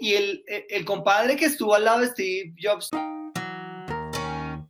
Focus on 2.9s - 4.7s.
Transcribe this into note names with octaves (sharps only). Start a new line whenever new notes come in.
D#4 F5 G5
E3 F#3
D#2 A#4
D#3 C#4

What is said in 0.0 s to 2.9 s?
y el, el, compadre que estuvo al lado de Steve Jobs